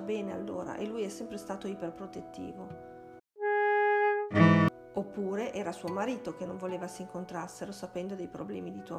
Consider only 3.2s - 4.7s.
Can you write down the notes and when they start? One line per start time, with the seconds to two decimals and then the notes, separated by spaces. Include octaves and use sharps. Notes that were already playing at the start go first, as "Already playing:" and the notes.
3.38 G#4
4.31 G#2 E3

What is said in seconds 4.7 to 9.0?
Oppure era suo marito che non voleva si incontrassero sapendo dei problemi di tua